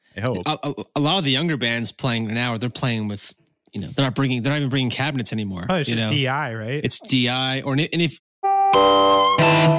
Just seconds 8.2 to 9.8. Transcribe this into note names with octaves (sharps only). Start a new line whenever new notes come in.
G4
G2 C6
D#3 E3 A5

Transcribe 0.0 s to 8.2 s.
I hope. a, a, a lot of the younger bands playing now they're playing with you know they're not bringing they're not even bringing cabinets anymore. Oh, it's you just know? DI, right? It's DI, or and if